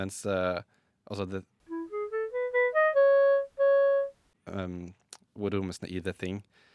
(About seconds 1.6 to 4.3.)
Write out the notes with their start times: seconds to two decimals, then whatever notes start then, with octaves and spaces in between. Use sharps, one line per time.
1.69 E4
1.90 G#4
2.11 A4
2.32 B4
2.53 B4
2.75 D#5
2.95 C#5
3.59 C#5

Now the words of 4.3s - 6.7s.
um, hvor romvesenet i The Thing